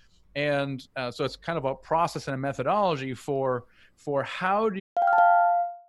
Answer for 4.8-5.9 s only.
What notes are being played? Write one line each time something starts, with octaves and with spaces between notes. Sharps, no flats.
F5
G5
F6
A5
F5